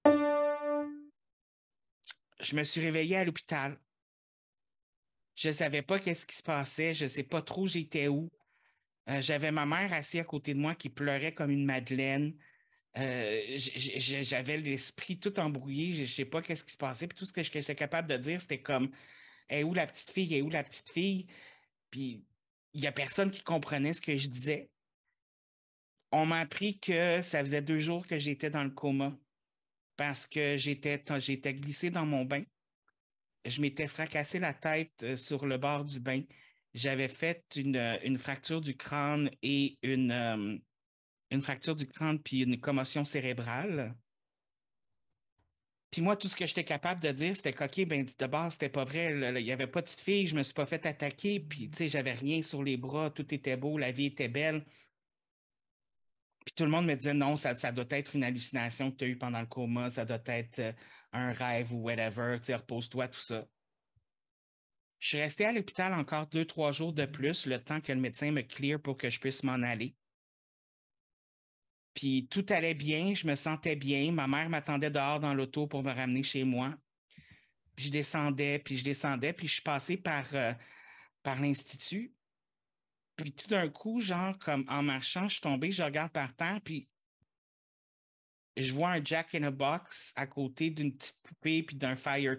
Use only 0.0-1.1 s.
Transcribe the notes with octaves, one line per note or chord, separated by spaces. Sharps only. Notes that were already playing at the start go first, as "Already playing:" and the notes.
D4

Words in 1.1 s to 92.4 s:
Je me suis réveillé à l'hôpital. Je ne savais pas qu'est-ce qui se passait, je ne sais pas trop j'étais où. Euh, j'avais ma mère assise à côté de moi qui pleurait comme une madeleine. Euh, j'avais l'esprit tout embrouillé, je ne sais pas qu'est-ce qui se passait, tout ce que j'étais capable de dire, c'était comme est où la petite fille, est où la petite fille? Puis il n'y a personne qui comprenait ce que je disais. On m'a appris que ça faisait deux jours que j'étais dans le coma parce que j'étais, glissé dans mon bain. Je m'étais fracassé la tête euh, sur le bord du bain. J'avais fait une, une fracture du crâne et euh, une fracture du crâne puis une commotion cérébrale. Puis moi, tout ce que j'étais capable de dire, c'était qu'OK, ben, de base, c'était pas vrai. Il n'y avait pas de petite fille, je me suis pas fait attaquer, puis tu sais, j'avais rien sur les bras, tout était beau, la vie était belle. Puis tout le monde me disait non, ça, doit être une hallucination que tu as eue pendant le coma, ça doit être euh, un rêve ou whatever, tu repose-toi, tout ça. Je suis resté à l'hôpital encore deux, trois jours de plus, le temps que le médecin me clear pour que je puisse m'en aller. Puis tout allait bien, je me sentais bien. Ma mère m'attendait dehors dans l'auto pour me ramener chez moi. Puis je descendais, puis je descendais, puis je suis passé par, euh, par l'Institut. Puis tout d'un coup, genre, comme en marchant, je suis tombé, je regarde par terre, puis je vois un Jack in a Box à côté d'une petite poupée, puis d'un fire